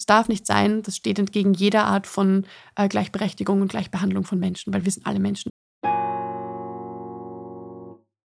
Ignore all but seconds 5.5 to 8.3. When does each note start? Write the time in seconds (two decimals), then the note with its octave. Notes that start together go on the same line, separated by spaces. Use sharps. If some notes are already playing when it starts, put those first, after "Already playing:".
5.83 F#2 A#2 F#3 G#5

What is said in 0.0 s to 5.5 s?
Es darf nicht sein, das steht entgegen jeder Art von äh, Gleichberechtigung und Gleichbehandlung von Menschen, weil wir sind alle Menschen.